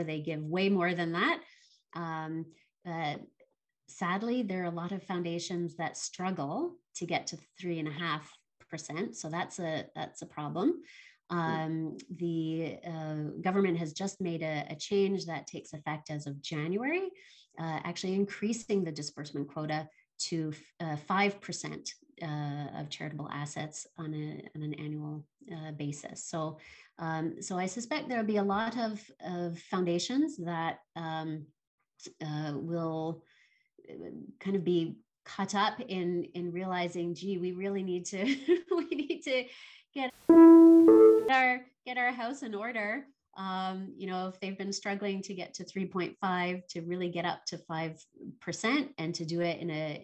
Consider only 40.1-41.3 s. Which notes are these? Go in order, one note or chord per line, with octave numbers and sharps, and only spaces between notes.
E4
A4